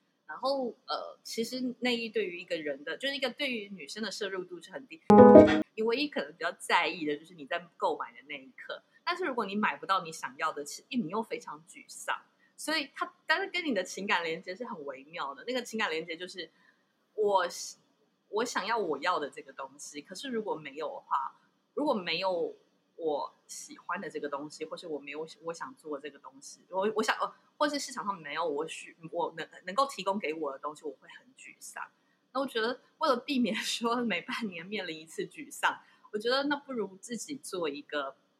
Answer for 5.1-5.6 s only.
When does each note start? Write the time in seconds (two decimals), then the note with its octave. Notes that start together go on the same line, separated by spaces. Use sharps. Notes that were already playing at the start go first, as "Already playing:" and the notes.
Already playing: G#3
5.18 B3
5.35 D#4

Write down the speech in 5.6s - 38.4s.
你唯一可能比较在意的就是你在购买的那一刻。但是如果你买不到你想要的，其实你又非常沮丧。所以他，但是跟你的情感连接是很微妙的。那个情感连接就是我，我想要我要的这个东西。可是如果没有的话，如果没有我喜欢的这个东西，或是我没有我想做这个东西，我我想呃，或是市场上没有我需我能能够提供给我的东西，我会很沮丧。那我觉得，为了避免 说每半年面临一次沮丧，我觉得那不如自己做一个，